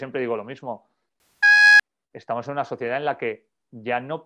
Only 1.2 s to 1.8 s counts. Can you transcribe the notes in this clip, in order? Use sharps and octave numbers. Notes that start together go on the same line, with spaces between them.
G#5